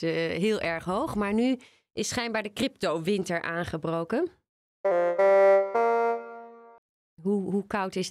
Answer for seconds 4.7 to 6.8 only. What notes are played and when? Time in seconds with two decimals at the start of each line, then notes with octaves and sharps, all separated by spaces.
4.85 G3
4.91 F3
5.18 G3
5.75 A#3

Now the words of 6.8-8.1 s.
Hoe, hoe koud is